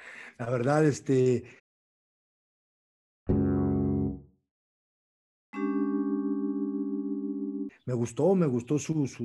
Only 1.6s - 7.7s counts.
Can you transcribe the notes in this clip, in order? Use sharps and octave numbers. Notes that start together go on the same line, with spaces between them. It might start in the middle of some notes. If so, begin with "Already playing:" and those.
C#2 F#2
G#3 C#4 D4 G4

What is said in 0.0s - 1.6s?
La verdad, este,